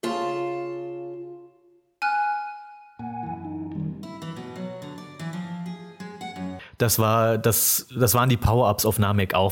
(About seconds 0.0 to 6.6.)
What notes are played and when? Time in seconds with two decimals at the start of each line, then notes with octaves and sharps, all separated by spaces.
0.03 C#3 F4 A5
2.02 G#5 F6 F#6 D#7
2.99 A#2 F#5 G#5
3.23 F#2 E3
3.45 D#4
3.75 F#1 E2 D#3 G3 C4
4.03 E4
4.22 E3
4.36 B2
4.56 F#3
4.82 D3
4.98 D5
5.19 E3
5.33 F3
5.66 G#4
6.00 G#3
6.21 F#5
6.36 F#2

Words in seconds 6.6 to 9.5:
das war, das, das waren die Power-Ups auf Namek auch.